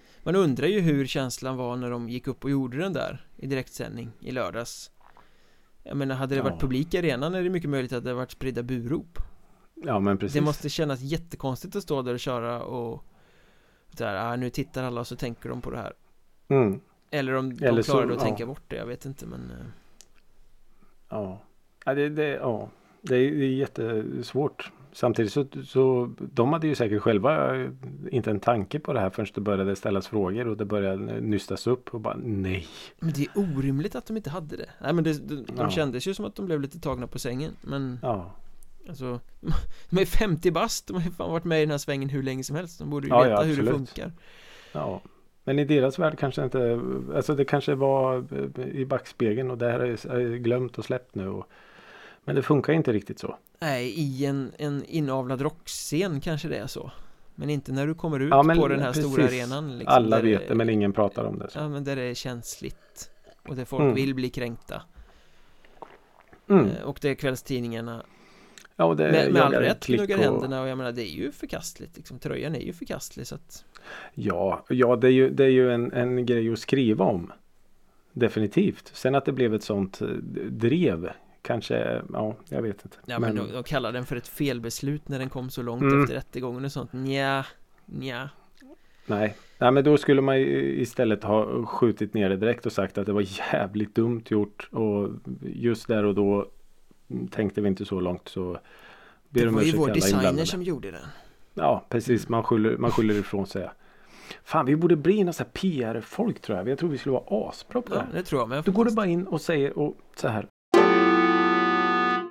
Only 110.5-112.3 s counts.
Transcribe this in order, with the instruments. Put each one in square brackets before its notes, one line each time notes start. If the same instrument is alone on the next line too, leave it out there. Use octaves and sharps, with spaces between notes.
[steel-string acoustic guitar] A2 F#3 [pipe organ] B3 [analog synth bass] F4 [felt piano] G4 A4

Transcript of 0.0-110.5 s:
Man undrar ju hur känslan var när de gick upp och gjorde den där i direktsändning i lördags Jag menar, hade det varit Ja. publik i arenan är det mycket möjligt att det hade varit spridda burop Ja men precis. Det måste kännas jättekonstigt att stå där och köra och där, ah, nu tittar alla och så tänker de på det här Mm. Eller om de Eller så- klarade att ja. tänka bort det, jag vet inte men eh, Ja. Ja, det, det, ja. Det är jättesvårt. Samtidigt så, så de hade ju säkert själva inte en tanke på det här förrän det började ställas frågor och det började nystas upp och bara nej. Men det är orimligt att de inte hade det Nej men det, de, de Ja. kändes ju som att de blev lite tagna på sängen Men Ja, alltså De är 50 bast, de har ju fan varit med i den här svängen hur länge som helst De borde ju Ja, veta ja, hur det funkar ja. Men i deras värld kanske inte, alltså det kanske var i backspegeln och det här är är glömt och släppt nu. Och, men det funkar inte riktigt så. Nej, i en, en inavlad rockscen kanske det är så Men inte när du kommer ut Ja, men på den här stora precis. arenan liksom, Alla vet det men ingen pratar om det. Så. Ja men där det är känsligt Och där folk Mm. vill bli kränkta Mm. Eh, Och det är kvällstidningarna Ja, och det Med, med all rätt gnuggar och- händerna och jag menar det är ju förkastligt liksom. Tröjan är ju förkastlig så att Ja, ja det är ju, det är ju en, en grej att skriva om. Definitivt. Sen att det blev ett sånt eh, drev. Kanske, ja, jag vet inte. Ja men, de, de kallar den för ett felbeslut när den kom så långt Mm. efter rättegången och sånt Nja, nja Nej. Nej, men då skulle man ju istället ha skjutit ner det direkt och sagt att det var jävligt dumt gjort. Och just där och då tänkte vi inte så långt så ber Det var ju vår designer inblandade. som gjorde den Ja, precis. Man skyller, man skyller ifrån sig. Fan, vi borde bli här PR-folk tror jag. Jag tror vi skulle vara asbra på det här. det tror jag men Då går det bara in och säger och så här.